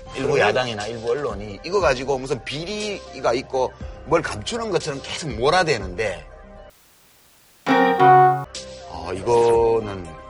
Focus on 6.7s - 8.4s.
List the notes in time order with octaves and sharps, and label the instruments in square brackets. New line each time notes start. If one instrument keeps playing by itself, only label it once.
[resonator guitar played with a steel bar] F#2 C4 A#4
[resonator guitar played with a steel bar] C#3 [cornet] F#4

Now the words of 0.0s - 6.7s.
일부 야당이나 일부 언론이 이거 가지고 무슨 비리가 있고 뭘 감추는 것처럼 계속 몰아대는데,